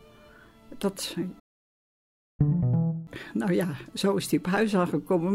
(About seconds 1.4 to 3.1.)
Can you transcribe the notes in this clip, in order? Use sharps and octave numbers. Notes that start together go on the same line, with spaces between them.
D3
F3
B2
E3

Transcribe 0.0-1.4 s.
Dat,